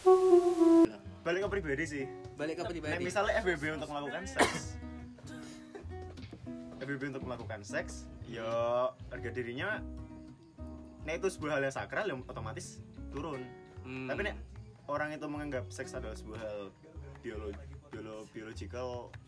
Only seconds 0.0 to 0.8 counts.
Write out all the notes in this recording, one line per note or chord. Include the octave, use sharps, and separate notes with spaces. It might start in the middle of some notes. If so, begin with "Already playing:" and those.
F#4
F4
E4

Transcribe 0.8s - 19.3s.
loh. balik ke pribadi sih Balik ke Nah, pribadi. misalnya FBB untuk melakukan seks FBB untuk melakukan seks ya harga dirinya nah itu sebuah hal yang sakral yang otomatis turun Hmm. tapi nek orang itu menganggap seks adalah sebuah hal biolo, biolo, biological